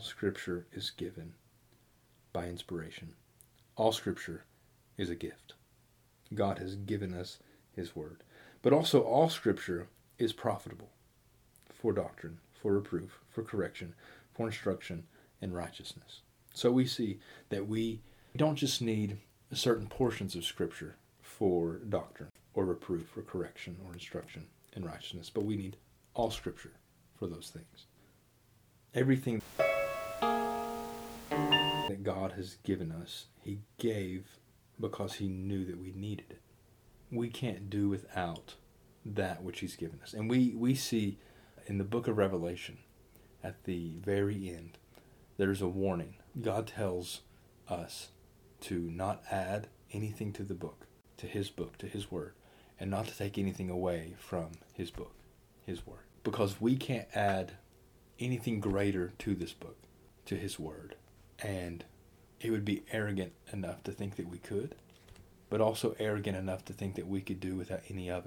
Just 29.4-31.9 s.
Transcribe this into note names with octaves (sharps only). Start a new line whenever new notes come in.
C#5 E5
A#3 G#4
D#2 D3
A#5 A6 F7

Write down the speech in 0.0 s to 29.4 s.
Scripture is given by inspiration. All Scripture is a gift. God has given us His Word. But also, all Scripture is profitable for doctrine, for reproof, for correction, for instruction in righteousness. So we see that we don't just need certain portions of Scripture for doctrine or reproof or correction or instruction in righteousness, but we need all Scripture for those things. Everything